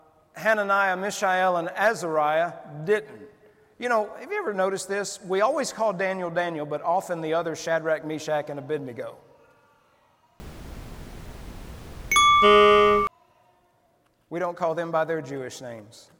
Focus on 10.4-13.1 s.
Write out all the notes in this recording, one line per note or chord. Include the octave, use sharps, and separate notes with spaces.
D6 C#7
G#3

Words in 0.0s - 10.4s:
Hananiah, Mishael, and Azariah didn't. You know, have you ever noticed this? We always call Daniel Daniel, but often the other Shadrach, Meshach, and Abednego.